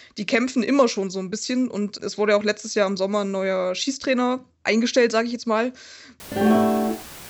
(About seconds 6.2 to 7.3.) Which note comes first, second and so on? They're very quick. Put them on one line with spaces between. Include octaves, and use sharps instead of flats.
D4 G4 A3 F#4 E4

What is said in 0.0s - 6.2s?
die kämpfen immer schon so ein bisschen und es wurde ja auch letztes Jahr im Sommer ein neuer Schießtrainer eingestellt, sage ich jetzt mal,